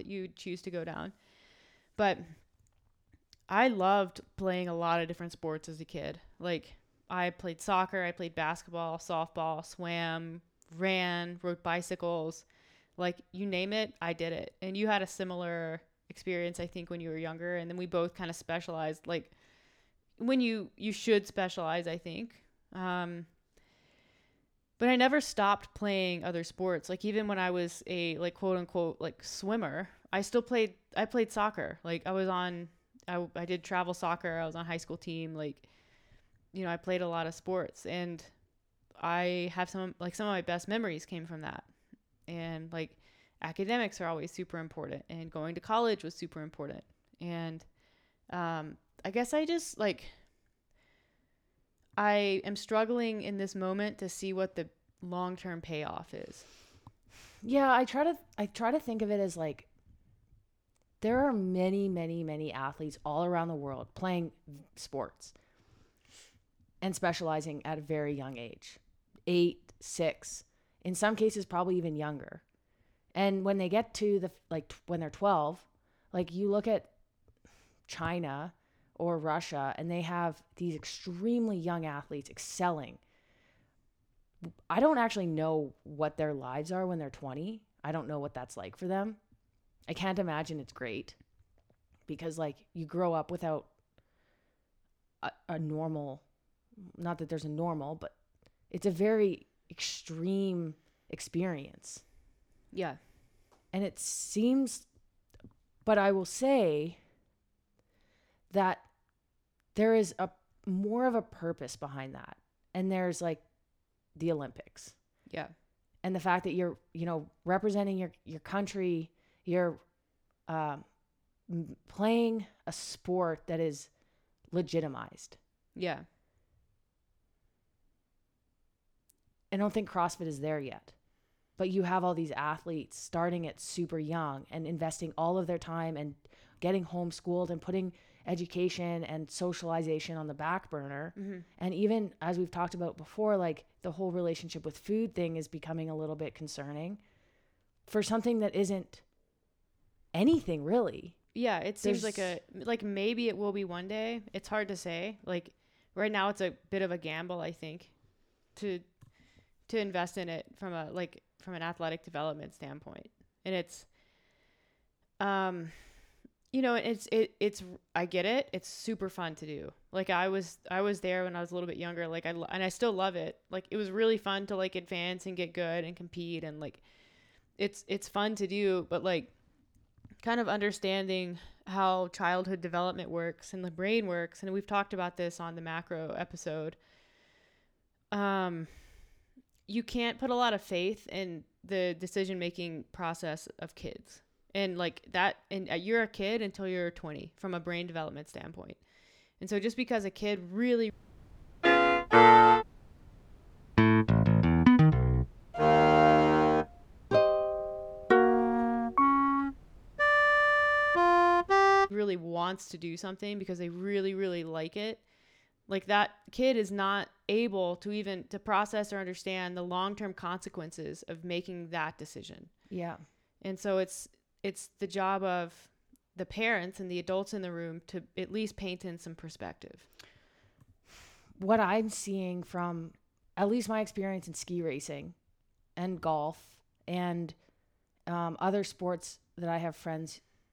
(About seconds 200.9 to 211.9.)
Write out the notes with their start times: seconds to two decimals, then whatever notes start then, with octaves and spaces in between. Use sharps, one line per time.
201.64 C#3 B3 F4
202.12 A#2 A4 A5
203.78 A2
204.08 A1
204.26 A1
204.43 E2
204.66 B3
204.79 D#3
204.92 B1
205.58 D#2 D#3 F5
207.11 G4 C5 D#5
208.10 A#3 F#4 A#4
208.98 C#4 C#6
209.99 D5
210.95 F4
211.50 G4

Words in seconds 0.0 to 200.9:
that you choose to go down. But I loved playing a lot of different sports as a kid. Like I played soccer, I played basketball, softball, swam, ran, rode bicycles. Like you name it, I did it. And you had a similar experience I think when you were younger and then we both kind of specialized like when you you should specialize, I think. Um but I never stopped playing other sports. Like even when I was a like quote unquote like swimmer, I still played I played soccer. Like I was on I I did travel soccer. I was on high school team like you know, I played a lot of sports and I have some like some of my best memories came from that. And like academics are always super important and going to college was super important. And um I guess I just like I am struggling in this moment to see what the long-term payoff is. Yeah, I try to I try to think of it as like there are many, many, many athletes all around the world playing sports and specializing at a very young age. Eight, six, in some cases probably even younger. And when they get to the like when they're 12, like you look at China or Russia and they have these extremely young athletes excelling I don't actually know what their lives are when they're 20. I don't know what that's like for them. I can't imagine it's great because, like, you grow up without a, a normal, not that there's a normal, but it's a very extreme experience. Yeah. And it seems, but I will say that there is a more of a purpose behind that. And there's like the Olympics Yeah. and the fact that you're you know representing your your country you're um, playing a sport that is legitimized Yeah. i don't think crossfit is there yet but you have all these athletes starting at super young and investing all of their time and getting homeschooled and putting education and socialization on the back burner and even as we've talked about before like the whole relationship with food thing is becoming a little bit concerning for something that isn't anything really Yeah, it seems like a like maybe it will be one day. It's hard to say. Like right now it's a bit of a gamble, I think, to to invest in it from a like from an athletic development standpoint. And it's um you know, it's it it's I get it. It's super fun to do. Like I was I was there when I was a little bit younger. Like I and I still love it. Like it was really fun to like advance and get good and compete and like it's it's fun to do, but like kind of understanding how childhood development works and the brain works and we've talked about this on the macro episode um you can't put a lot of faith in the decision making process of kids and like that and uh, you're a kid until you're 20 from a brain development standpoint. And so just because a kid really